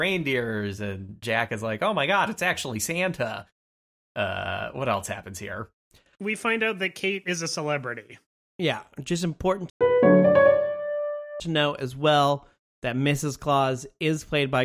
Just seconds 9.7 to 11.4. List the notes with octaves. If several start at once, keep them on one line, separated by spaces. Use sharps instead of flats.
B4
D3 F#3 A3 C#5
D5
C#5
D5